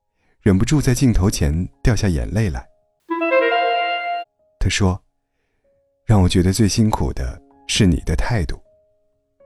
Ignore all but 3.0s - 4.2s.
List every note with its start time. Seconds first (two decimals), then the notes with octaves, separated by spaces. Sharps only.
3.10 E4
3.21 E5
3.31 C5
3.41 A#4
3.52 F5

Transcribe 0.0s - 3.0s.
忍不住在镜头前掉下眼泪来。